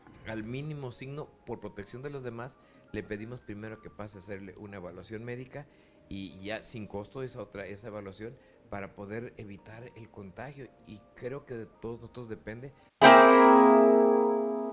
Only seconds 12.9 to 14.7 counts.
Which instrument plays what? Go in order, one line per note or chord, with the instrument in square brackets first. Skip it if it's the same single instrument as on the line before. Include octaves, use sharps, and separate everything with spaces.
[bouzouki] A#3 C4 E4 G#4